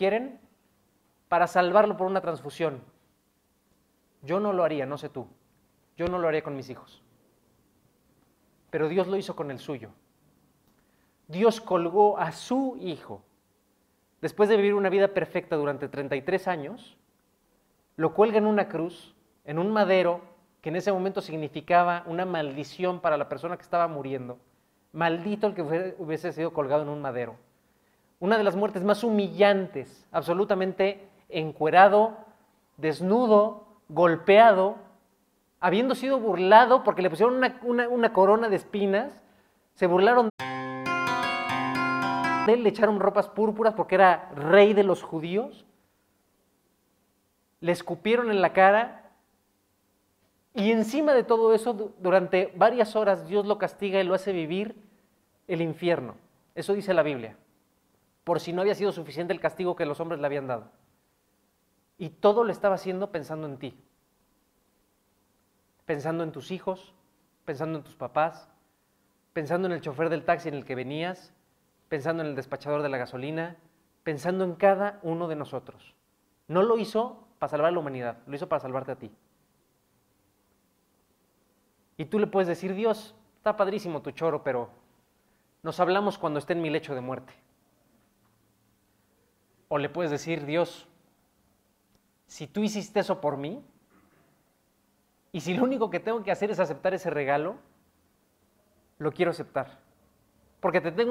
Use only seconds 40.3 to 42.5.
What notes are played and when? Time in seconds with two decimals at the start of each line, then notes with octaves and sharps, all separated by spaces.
40.39 C3
40.86 F4
41.07 B3
41.23 C#5
41.49 C3
41.75 F4
42.02 G3
42.24 E4